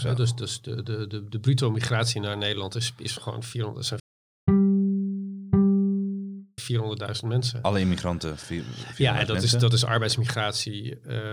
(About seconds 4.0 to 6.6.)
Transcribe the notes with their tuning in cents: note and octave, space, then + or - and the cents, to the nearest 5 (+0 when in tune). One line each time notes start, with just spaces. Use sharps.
G3 +0
G3 +5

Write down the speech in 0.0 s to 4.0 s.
Zo. Dus dus de, de, de, de bruto migratie naar Nederland is, is gewoon 400, zijn